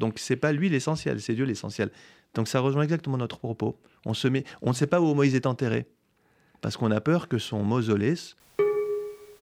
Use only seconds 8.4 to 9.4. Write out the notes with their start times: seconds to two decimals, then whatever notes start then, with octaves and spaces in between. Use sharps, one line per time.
8.59 G#4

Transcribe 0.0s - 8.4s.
Donc c'est pas lui l'essentiel, c'est Dieu l'essentiel. Donc ça rejoint exactement notre propos. On, se met, on ne sait pas où Moïse est enterré. Parce qu'on a peur que son mausolée